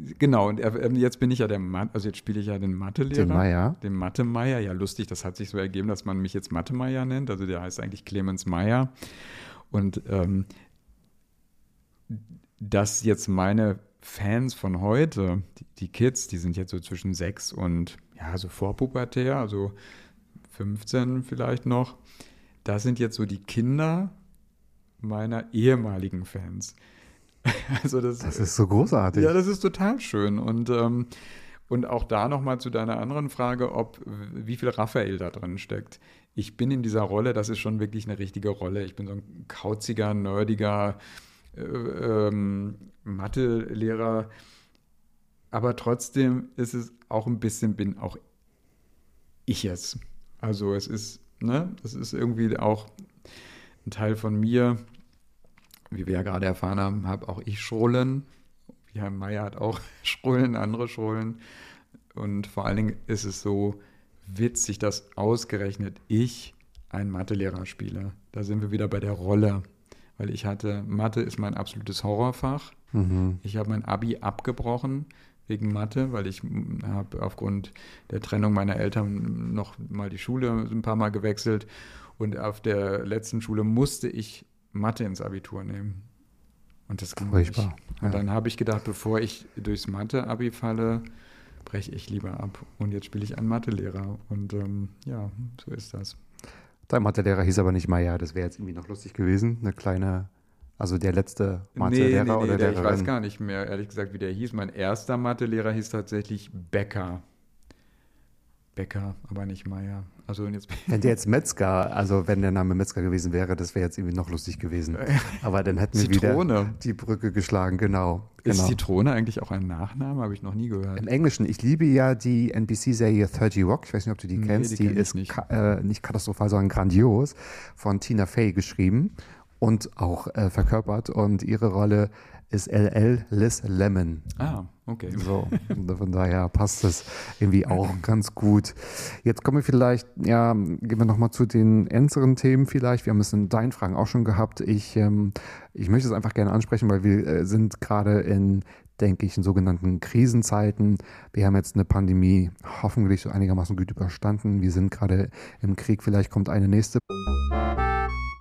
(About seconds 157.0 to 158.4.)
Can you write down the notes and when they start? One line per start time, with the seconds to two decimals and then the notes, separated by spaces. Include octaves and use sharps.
157.10 G2 D#6
157.27 C#2
157.51 A2 D3 F4
157.77 B1 G4 A4
158.08 C#6